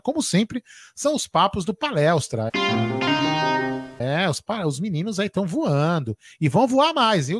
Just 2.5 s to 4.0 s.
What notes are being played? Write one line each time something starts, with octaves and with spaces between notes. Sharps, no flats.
G3 F4
A2
A#2
C3
F4
D3 D#4
D3
D#3
C3
C3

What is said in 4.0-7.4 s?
É, os, os meninos aí estão voando. E vão voar mais, viu?